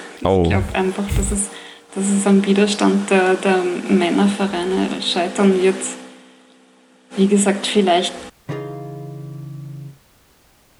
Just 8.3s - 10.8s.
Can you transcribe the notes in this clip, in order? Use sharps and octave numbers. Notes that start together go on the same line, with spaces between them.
C#3 E3 D#4 F4 G#4 F5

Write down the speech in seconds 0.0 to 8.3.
Oh. Ich glaube einfach, dass es, dass es am Widerstand der, der Männervereine scheitern wird. Wie gesagt, vielleicht